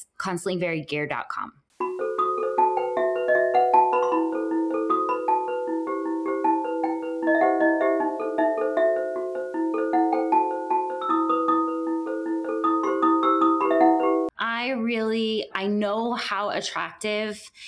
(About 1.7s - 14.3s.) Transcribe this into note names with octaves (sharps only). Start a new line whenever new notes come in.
F#4 B5
A4 C5
F#4 D#6
A4 C5
F#4 A5
B4 G5
F#4 E5
B4
D#5
F#4 E5
B4 F#5
F#4 A5
B4 B5
C6
E4 B5
A4 C5
E4
A4 C5
F#4 D#6
B4 B5
F#4 A5
B4
E4
G4 C5
E4
G4 C5
E4 A5
B4
E4 G5
B4
E4 D#5
E5
G4 C5 F#5
E4 D#5
G4 C5 E5
D#4
A4 C5
D#4 E5
A4 C5
F#4 E5
C5
F#4
C5
E4
A4 C5
E4 F#5
A4 C5 G5
F#4 A5
C5
F#4 A5
C5
E6
E4 D#6
B4 D#6
E4 D#6
B4
E4
A4 C5
E4
A4 C5
E4 D#6
G4 C5 C6
E4 D#6
G4 C5 E6
E4 D#6
G4 B4 B5
E5
E4 F#5
G4 B4